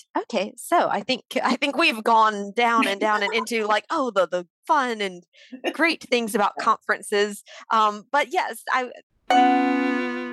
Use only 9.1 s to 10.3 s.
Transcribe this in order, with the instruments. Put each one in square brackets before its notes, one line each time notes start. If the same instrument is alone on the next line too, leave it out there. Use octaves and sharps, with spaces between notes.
[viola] B3 F4 [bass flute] C#4 [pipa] F#5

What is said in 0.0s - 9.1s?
Okay. So I think I think we've gone down and down and into like oh the the fun and great things about conferences. Um, but yes, I